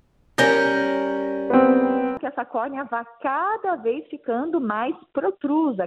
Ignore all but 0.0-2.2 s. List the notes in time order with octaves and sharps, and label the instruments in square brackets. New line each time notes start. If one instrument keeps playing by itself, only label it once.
[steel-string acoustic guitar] G3 C#4 A#4 [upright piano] G6 A#6
[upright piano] B3 C4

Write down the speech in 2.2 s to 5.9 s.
que essa córnea vá cada vez ficando mais protrusa,